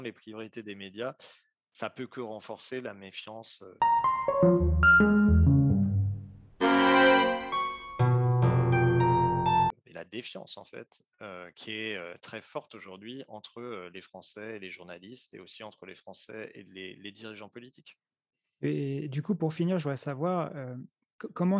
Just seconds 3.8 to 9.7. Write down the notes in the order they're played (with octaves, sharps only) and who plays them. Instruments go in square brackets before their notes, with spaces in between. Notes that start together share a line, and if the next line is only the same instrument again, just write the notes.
[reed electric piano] A#5
C6
C#5
F3
D#2
F6
G#3
E2
C#3
G2
[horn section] F#2 A#3 [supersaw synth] C5 G5 B5
[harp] C#6
B2
F1
G5
A#5
A5